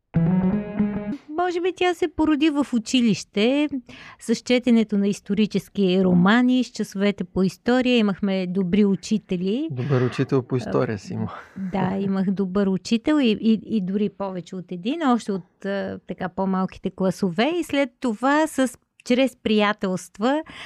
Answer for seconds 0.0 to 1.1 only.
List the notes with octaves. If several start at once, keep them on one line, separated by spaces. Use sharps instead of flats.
E3
F#3
F#3
G#3
G#3
G#3